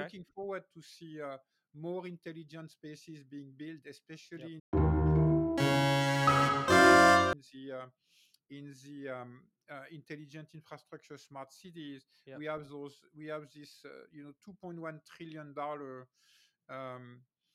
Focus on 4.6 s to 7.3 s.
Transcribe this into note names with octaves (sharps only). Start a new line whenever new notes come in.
D#2 D#3
E4
C#3 C#4
D#6
F#2 E4 C5 D5 F5